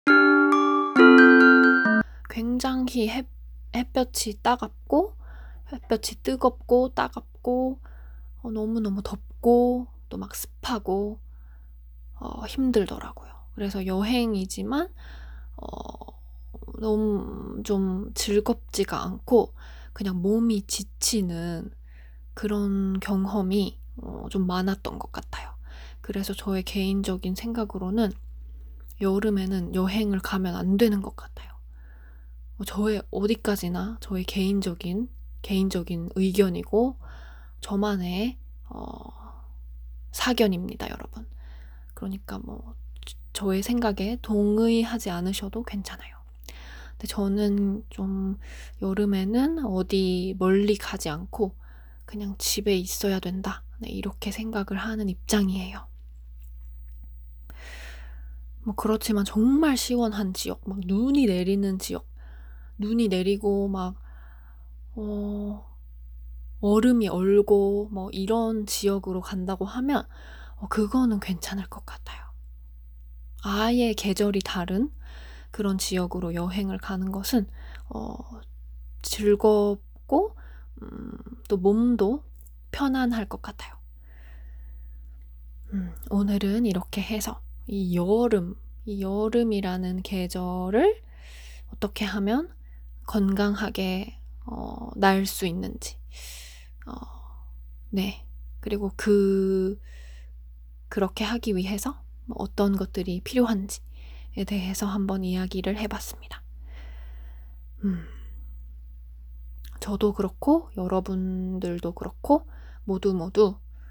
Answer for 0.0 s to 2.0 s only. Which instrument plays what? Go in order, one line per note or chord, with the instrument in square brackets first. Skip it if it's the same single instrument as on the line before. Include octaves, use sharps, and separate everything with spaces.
[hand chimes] D4 G4 F6
D6
C4 F4 A4 F6
G6
F6
G6
A3